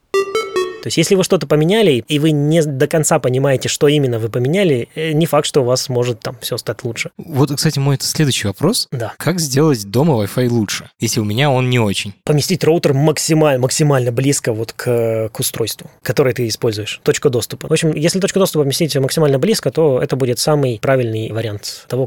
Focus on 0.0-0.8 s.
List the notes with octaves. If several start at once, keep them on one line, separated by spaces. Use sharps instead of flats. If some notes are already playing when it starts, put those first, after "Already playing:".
G4
A4
F#4